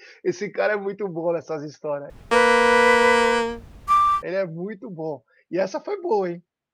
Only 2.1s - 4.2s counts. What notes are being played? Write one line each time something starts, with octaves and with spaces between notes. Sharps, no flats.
A#3 B4
D6